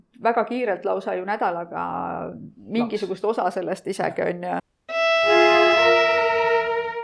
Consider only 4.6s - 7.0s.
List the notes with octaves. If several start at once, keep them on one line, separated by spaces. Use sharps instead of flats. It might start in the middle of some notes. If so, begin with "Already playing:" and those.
E5
F4 G#4
A#4